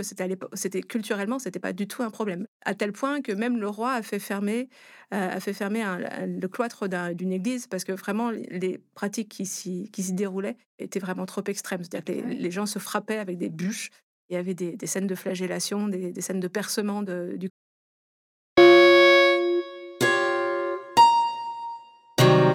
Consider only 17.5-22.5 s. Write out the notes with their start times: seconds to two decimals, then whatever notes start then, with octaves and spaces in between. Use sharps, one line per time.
18.58 F4 C#5
20.01 F4 G4 C#5
20.97 A#5
22.18 C3 D#3 F#3 G3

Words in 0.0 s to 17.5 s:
C'était, c'était culturellement, c'était pas du tout un problème. À tel point que même le roi a fait fermer, euh, a fait fermer le cloître d'une église parce que vraiment les pratiques qui s'y, qui s'y déroulaient étaient vraiment trop extrêmes. C'est-à-dire que les, gens se frappaient avec des bûches. Il y avait des, scènes de flagellation, des, scènes de percement du